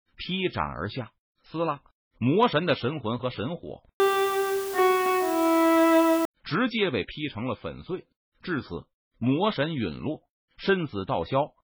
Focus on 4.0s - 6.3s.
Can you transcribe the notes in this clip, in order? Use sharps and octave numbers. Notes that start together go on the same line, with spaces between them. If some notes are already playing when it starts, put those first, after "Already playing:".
Already playing: G4
F#4
E4